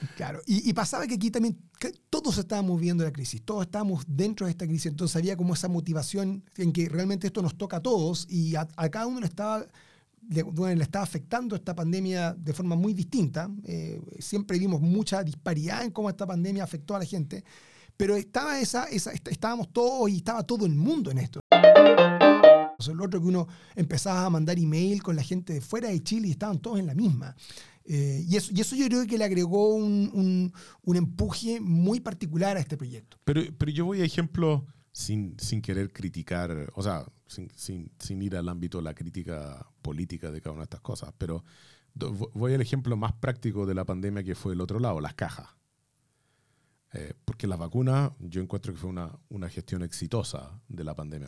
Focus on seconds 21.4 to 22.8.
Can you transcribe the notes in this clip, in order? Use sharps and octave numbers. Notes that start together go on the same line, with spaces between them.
F3 F5
D#5
G#3 D4 D5
A#4
F3 C5
G#3 D4 G4
D#3 D#5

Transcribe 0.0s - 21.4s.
Claro, y, y pasaba que aquí también que todos estábamos viendo la crisis, todos estábamos dentro de esta crisis, entonces había como esa motivación en que realmente esto nos toca a todos y a, a cada uno le estaba le, bueno, le, estaba afectando esta pandemia de forma muy distinta. Eh, siempre vimos mucha disparidad en cómo esta pandemia afectó a la gente Pero estaba esa, esa, estábamos todos y estaba todo el mundo en esto.